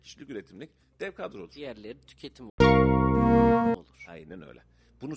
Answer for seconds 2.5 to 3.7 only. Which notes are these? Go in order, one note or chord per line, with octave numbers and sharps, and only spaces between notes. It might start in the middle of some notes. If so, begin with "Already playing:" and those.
C2 A#4 F5 C#6
A#3